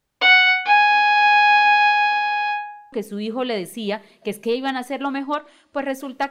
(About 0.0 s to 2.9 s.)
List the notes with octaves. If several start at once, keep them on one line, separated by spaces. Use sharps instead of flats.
F#5
G#5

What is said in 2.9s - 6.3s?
que su hijo le decía, que es que iban a hacer lo mejor, pues resulta